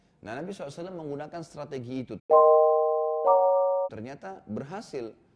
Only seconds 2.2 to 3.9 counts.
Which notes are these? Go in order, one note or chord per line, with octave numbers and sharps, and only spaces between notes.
A#4 D#5 G5 C6
C#5 F#5 A#5 D6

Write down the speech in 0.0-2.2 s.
Nah Nabi SAW menggunakan strategi itu.